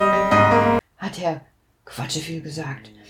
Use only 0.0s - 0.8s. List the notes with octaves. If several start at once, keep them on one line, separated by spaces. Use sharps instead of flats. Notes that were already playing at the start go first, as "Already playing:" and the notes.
Already playing: G3 D#5
G3
G#2 D#5
A#3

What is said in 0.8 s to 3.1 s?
hat Herr Quatsche viel gesagt.